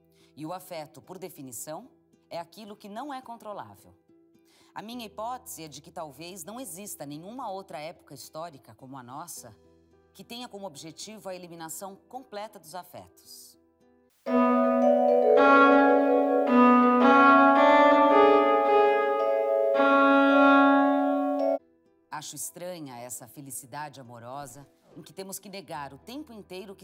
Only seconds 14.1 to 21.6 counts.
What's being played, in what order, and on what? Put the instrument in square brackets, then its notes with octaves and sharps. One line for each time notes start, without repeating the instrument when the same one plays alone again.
[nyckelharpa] B3 [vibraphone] C#5 E5
[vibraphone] D5 F#5
B4 D5
A4 C#5
[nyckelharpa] C#4 [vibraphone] G#4 B4
[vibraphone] C#5 E5
D5 F#5
[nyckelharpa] B3
[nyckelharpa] C#4 [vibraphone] E5
[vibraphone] F#5
C#5 E5
[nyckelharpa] D4 [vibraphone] C#5 E5
[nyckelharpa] G#4 [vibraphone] A4 C#5
[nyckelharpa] G#4
[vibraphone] C#5 E5
[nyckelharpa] C#4
[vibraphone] D5 F#5
C#5 E5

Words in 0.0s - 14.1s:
E o afeto, por definição, é aquilo que não é controlável. A minha hipótese é de que talvez não exista nenhuma outra época histórica como a nossa que tenha como objetivo a eliminação completa dos afetos.